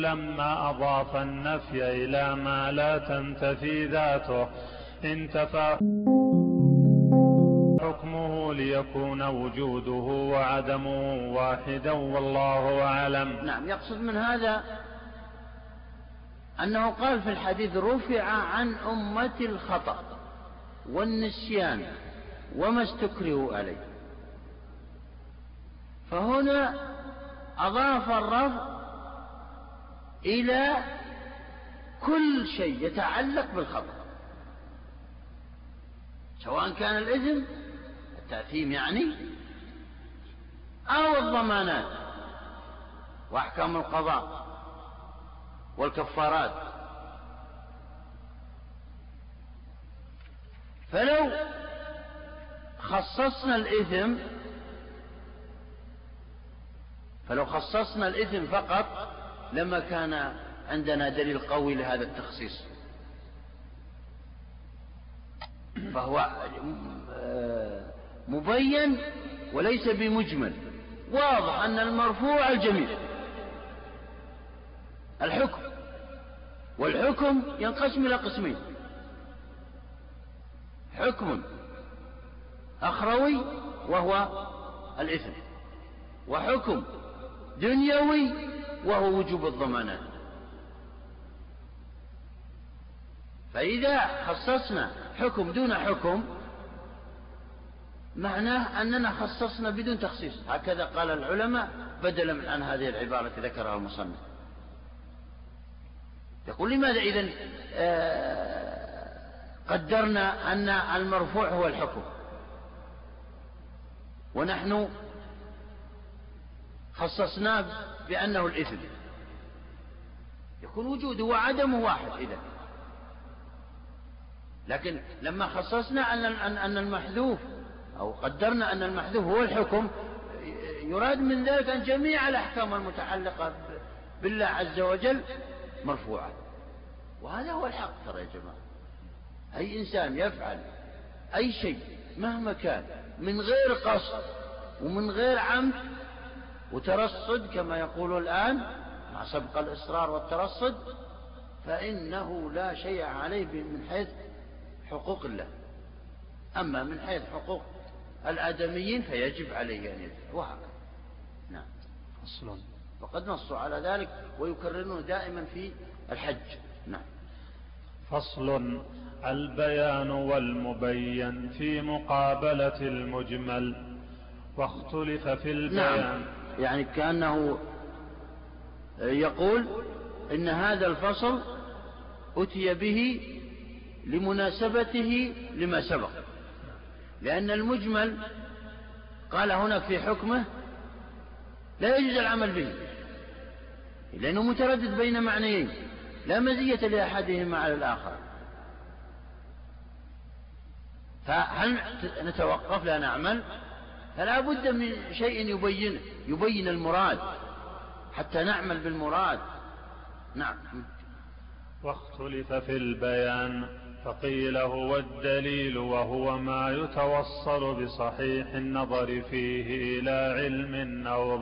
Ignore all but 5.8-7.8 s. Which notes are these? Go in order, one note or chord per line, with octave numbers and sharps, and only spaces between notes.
G#3
C4
F3
C#3
G#3
C4
F3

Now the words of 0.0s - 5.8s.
لما أضاف النفي إلى ما لا تنتفي ذاته انتفى